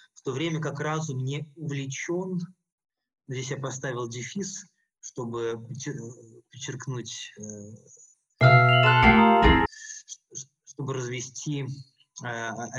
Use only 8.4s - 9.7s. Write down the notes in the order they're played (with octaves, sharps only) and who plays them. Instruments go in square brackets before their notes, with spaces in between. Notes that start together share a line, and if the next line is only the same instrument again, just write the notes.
[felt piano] B2 [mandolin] E5 F5 [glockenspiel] E6 F6 C7
[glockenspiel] F7 F#7
[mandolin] A4 F#6 [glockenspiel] A5 C6 E7
[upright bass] A3 [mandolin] A#3 F4 G4 [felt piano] C#7
[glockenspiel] A#5 D#6
[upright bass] F2 E4 [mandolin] C4 G#4 [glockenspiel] A6 A#6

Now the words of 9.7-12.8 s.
чтобы развести, э,